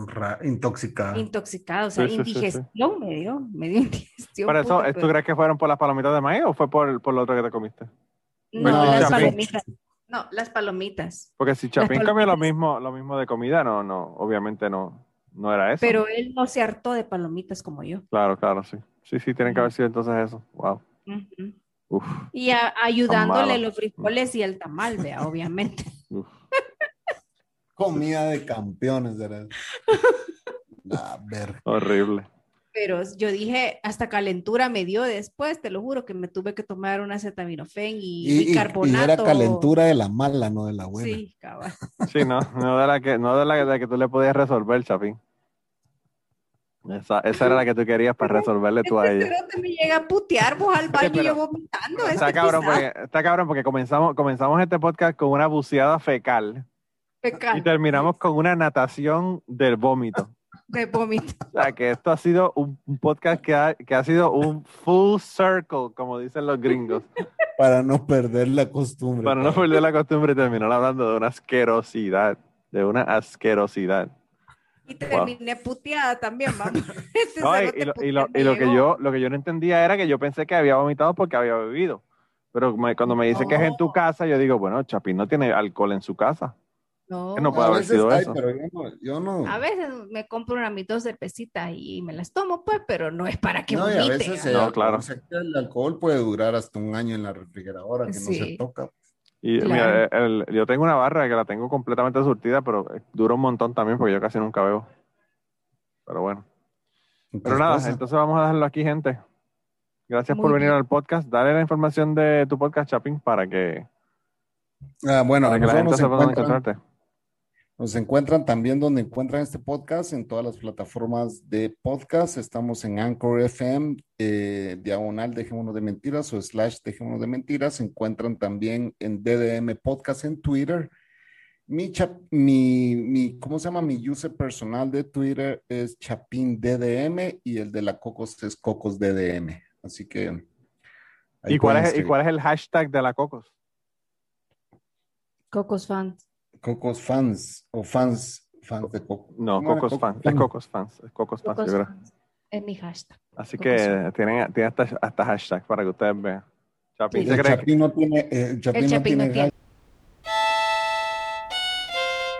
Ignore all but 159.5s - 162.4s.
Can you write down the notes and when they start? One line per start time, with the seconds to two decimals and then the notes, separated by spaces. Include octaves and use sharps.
160.26 E5 A5
161.51 F#5
161.92 C5 F5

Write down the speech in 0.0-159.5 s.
Ra- Intoxicada. Intoxicado, o sea, Sí, sí, sí, sí. indigestión me dio, me dio indigestión. Por eso, puta, ¿tú pero- crees que fueron por las palomitas de maíz o fue por, por lo otro que te comiste? No, No, las palomitas. No, las palomitas. Porque si Chapín comió lo mismo, lo mismo de comida, no, no, obviamente no, no era eso. Pero él no se hartó de palomitas como yo. Claro, claro, sí. Sí, sí, tienen que haber sido entonces eso. Wow. Uf, Y a- ayudándole los frijoles y el tamal, vea, obviamente. uf. Comida de campeones, ¿verdad? Verga. Horrible. Pero yo dije, hasta calentura me dio después, te lo juro, que me tuve que tomar un acetaminofén y, Y, y- y bicarbonato. era calentura de la mala, no de la buena. Sí, cabal. Sí, no, no de la que, no de la de que tú le podías resolver, Chapín. Esa, esa era la que tú querías para resolverle tú a ella. cerote me llega a putear vos al baño y pero- yo vomitando. Está este cabrón, porque, está cabrón porque comenzamos, comenzamos este podcast con una buceada fecal pecado y terminamos con una natación del vómito. De vómito. O sea, que esto ha sido un, un podcast que ha, que ha sido un full circle, como dicen los gringos, Para no perder la costumbre. para no perder la costumbre y terminar hablando de una asquerosidad, de una asquerosidad. Y terminé puteada también, vamos. Este No, y, lo, y lo- y lo que yo, lo que yo no entendía era que yo pensé que había vomitado porque había bebido. Pero me- cuando me dice que es en tu casa, yo digo, bueno, Chapín no tiene alcohol en su casa. No, no puede A haber veces sido hay, eso. pero yo no. Yo no. A veces me compro una mis dos cervecitas y me las tomo, pues, pero no es para que No, y a vomite. veces el, No, alcohol, claro. o sea, que el alcohol puede durar hasta un año en la refrigeradora que no se toca. Y Claro. mira, el- yo tengo una barra que la tengo completamente surtida, pero eh, dura un montón también porque yo casi nunca bebo. Pero bueno. Pero nada, entonces vamos a dejarlo aquí, gente. Gracias Muy por venir bien. al podcast. Dale la información de tu podcast, Chapín, para que, Ah, bueno, para que la gente dónde encuentran, encontrarte. Nos encuentran también donde encuentran este podcast, en todas las plataformas de podcast. Estamos en Anchor FM, eh, diagonal Dejémonos de Mentiras o slash Dejémonos de Mentiras. Se encuentran también en DDM Podcast en Twitter. Mi, chap- mi, mi, ¿cómo se llama? Mi user personal de Twitter es Chapín DDM y el de la Cocos es Cocos DDM. Así que. ¿Y cuál, pueden es, ¿Y escribir. cuál es el hashtag de la Cocos? Cocos fans. Cocos fans o fans, fans de Cocos. No, ¿Cómo era? Cocos Fans. Es Cocos Fans. Es Cocos Fans, Cocos yo creo. fans. Es mi hashtag. Así Cocos que Fans. tienen, tienen hasta, hasta hashtag para que ustedes vean. Chapín Sí. se El cree Chapín no tiene, eh, Chapín El no Chapín no tiene tiene.